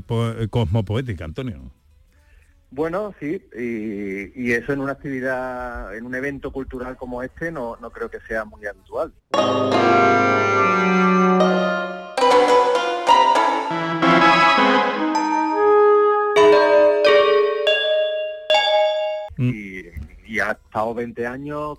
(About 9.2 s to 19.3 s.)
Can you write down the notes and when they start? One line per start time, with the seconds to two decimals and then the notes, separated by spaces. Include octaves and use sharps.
9.34 G#2 C3 C#5 D#5
9.72 G3 A#3 B3 D4 F4
10.64 F#3
11.40 F4 D#5
12.17 C4 B4
12.30 D3 F#3 B3 C#4
12.48 F#3 B4
12.75 F4
13.07 C3 A#5 B5
13.35 C#4 E4 A4
13.70 E3
14.02 E3 F3 C4 C#4 E4
14.21 C#5 E5 G#5 B5 D#6
14.57 G#3 B3 C4
14.97 D#4
15.15 A5
15.53 G#4
16.36 D#4 G#4 E5 B5
16.53 D5
17.05 G#4 A4 D5
17.67 D#5
18.50 D#5 G#5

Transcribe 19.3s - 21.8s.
Mm. Y, y ha estado 20 años